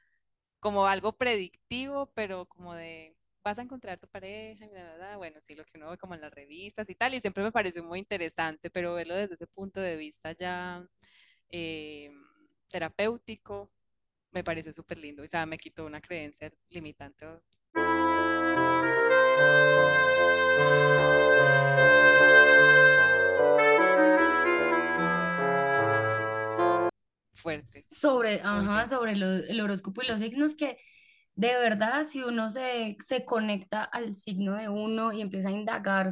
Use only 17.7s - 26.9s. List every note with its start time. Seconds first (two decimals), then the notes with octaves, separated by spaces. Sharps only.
17.76 F2 E4
18.16 F2
18.56 C3 E4
18.83 A#4
18.97 C3
19.10 C5
19.37 D3 C5
19.76 F2
20.17 F2
20.56 D3
20.97 D2
21.37 C#3
21.77 D2 C5
22.17 D2
22.57 D3
22.97 F#2
23.37 D3 B4
23.58 A4
23.78 F#3 E4
23.97 D#4
24.17 E2 E4
24.45 F4
24.58 E2
24.71 E4
24.98 F3 E4
25.38 C#3
25.78 A2
26.18 A2
26.58 F3 F4